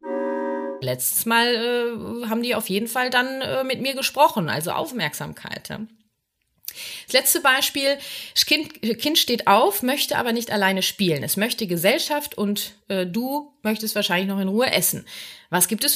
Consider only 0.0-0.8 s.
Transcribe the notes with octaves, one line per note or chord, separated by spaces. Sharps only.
B3 D4 D#4 F#4 G4 C#5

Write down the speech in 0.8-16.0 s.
Letztes Mal äh, haben die auf jeden Fall dann äh, mit mir gesprochen, also Aufmerksamkeit. Ja. Das letzte Beispiel, kind, kind steht auf, möchte aber nicht alleine spielen. Es möchte Gesellschaft und äh, du möchtest wahrscheinlich noch in Ruhe essen. Was gibt es